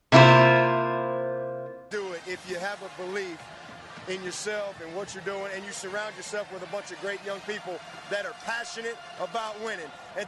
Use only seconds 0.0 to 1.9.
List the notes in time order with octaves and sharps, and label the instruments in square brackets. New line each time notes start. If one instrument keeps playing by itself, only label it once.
[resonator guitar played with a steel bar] C3 A#3 E4 F4 C5